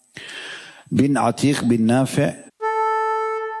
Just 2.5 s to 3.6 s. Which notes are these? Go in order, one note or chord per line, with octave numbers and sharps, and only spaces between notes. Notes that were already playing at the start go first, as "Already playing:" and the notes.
A4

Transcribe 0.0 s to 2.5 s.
bin Atiq bin Nafi'